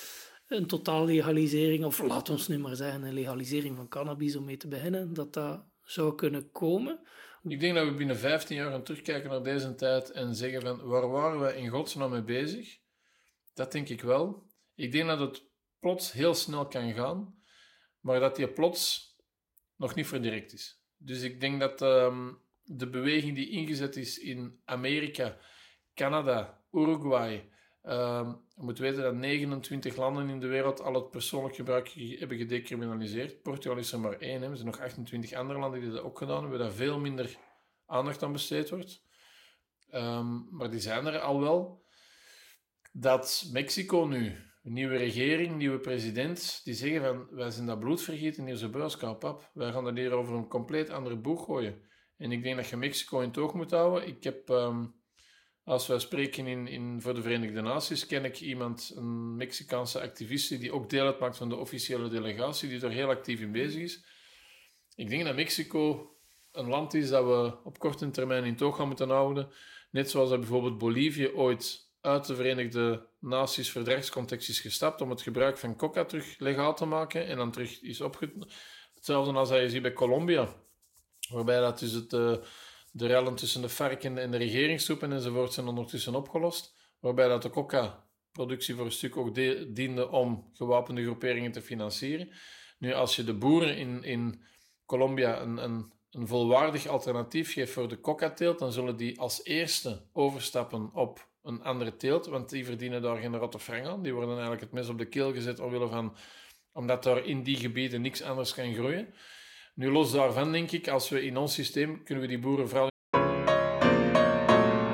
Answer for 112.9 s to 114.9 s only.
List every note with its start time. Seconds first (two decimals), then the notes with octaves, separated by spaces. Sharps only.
113.13 D2 C#3 F3 B4 C#5
113.47 C#5 D#5
113.81 E2 C#3 F3 A#3 C5 D5
114.15 C#5 D#5
114.49 C2 A#2 F#3 A3 C#5 D#5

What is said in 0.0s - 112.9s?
een totaal legalisering, of laat ons nu maar zeggen, een legalisering van cannabis om mee te beginnen, dat dat zou kunnen komen? Ik denk dat we binnen 15 jaar gaan terugkijken naar deze tijd en zeggen van waar waren we in godsnaam mee bezig? Dat denk ik wel. Ik denk dat het plots heel snel kan gaan, maar dat die plots nog niet voor direct is. Dus ik denk dat um, de beweging die ingezet is in Amerika, Canada, Uruguay, um, moet weten dat 29 landen in de wereld al het persoonlijk gebruik hebben gedecriminaliseerd. Portugal is er maar één. Er zijn nog 28 andere landen die dat ook gedaan hebben, daar veel minder aandacht aan besteed wordt. Um, maar die zijn er al wel. Dat Mexico nu nieuwe regering, nieuwe president, die zeggen van wij zijn dat bloedvergieten hier zo buiskap pap. Wij gaan dat hier over een compleet andere boeg gooien. En ik denk dat je Mexico in toog moet houden. Ik heb, um, als wij spreken in, in, voor de Verenigde Naties, ken ik iemand, een Mexicaanse activiste, die ook deel uitmaakt van de officiële delegatie, die er heel actief in bezig is. Ik denk dat Mexico een land is dat we op korte termijn in toog gaan moeten houden. Net zoals bijvoorbeeld Bolivie ooit uit de Verenigde Naties verdragscontext is gestapt om het gebruik van coca terug legaal te maken en dan terug is opgenomen. Hetzelfde als je ziet bij Colombia, waarbij dat dus het, uh, de rellen tussen de FARC en de, en de regeringstroepen enzovoort zijn ondertussen opgelost, waarbij dat de coca-productie voor een stuk ook diende om gewapende groeperingen te financieren. Nu, als je de boeren in, in Colombia een, een, een volwaardig alternatief geeft voor de coca-teelt, dan zullen die als eerste overstappen op een andere teelt, want die verdienen daar geen rotte frank aan. Die worden eigenlijk het mes op de keel gezet omwille van, omdat daar in die gebieden niks anders kan groeien. Nu, los daarvan denk ik, als we in ons systeem kunnen we die boeren vooral